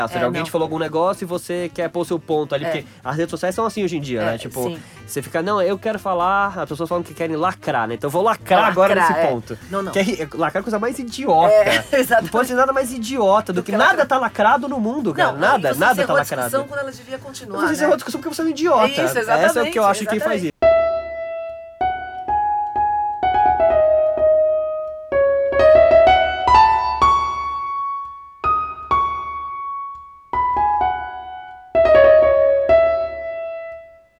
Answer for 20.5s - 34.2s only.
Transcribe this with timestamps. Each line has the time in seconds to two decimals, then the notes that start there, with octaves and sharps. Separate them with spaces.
20.62 E5
21.81 F#5
22.28 G#5
22.76 G#5
23.23 F#5
23.34 G#5
23.46 F#5
23.60 E5
23.70 D#5
24.17 D#5
25.12 C#5
25.52 C#5
25.59 D#5
25.75 E5
25.91 E5
26.07 F#5
26.47 B5
26.55 A5
27.02 C#6
28.44 D#6
28.91 C#6
30.33 B5
30.57 G#5
30.81 F#5
31.75 E5
31.85 D#5
31.95 C#5
32.04 D#5
32.22 C#5
32.69 E5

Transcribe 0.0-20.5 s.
Ou seja, É, alguém não. te falou algum negócio e você quer pôr o seu ponto ali, É. porque as redes sociais são assim hoje em dia, É, né? Tipo, sim. você fica, não, eu quero falar, as pessoas falam que querem lacrar, né? Então eu vou lacrar, Lacrar, agora nesse é. ponto. Não, não. Que é, lacrar é a coisa mais idiota. É, exatamente. Não pode ser nada mais idiota do, Do que, que nada tá lacrado no mundo, cara. nada, você nada encerrou tá a discussão lacrado. quando ela devia continuar. Você né? encerrou a discussão porque você é um idiota. Isso, Essa é o exatamente, que eu acho que faz exatamente.